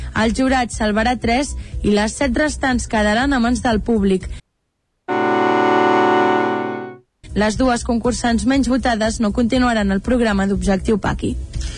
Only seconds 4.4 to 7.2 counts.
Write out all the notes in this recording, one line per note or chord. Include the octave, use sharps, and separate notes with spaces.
A2 C3 D4 F#4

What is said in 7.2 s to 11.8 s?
Les dues concursants menys votades no continuaran el programa d'Objectiu Paqui.